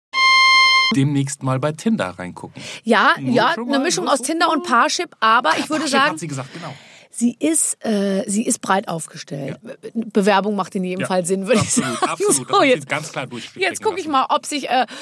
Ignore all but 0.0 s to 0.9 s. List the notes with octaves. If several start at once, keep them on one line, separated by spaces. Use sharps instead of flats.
C6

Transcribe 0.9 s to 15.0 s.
demnächst mal bei Tinder reingucken. Ja, Nur ja, eine Mischung aus. Tinder und Parship, aber ich würde Parship sagen, hat sie gesagt, genau. Sie ist, äh, sie ist breit aufgestellt. Bewerbung macht in jedem Ja, Fall Sinn, würde ich sagen. absolut. So, jetzt, ganz klar jetzt gucke ich mal, ob sich, äh,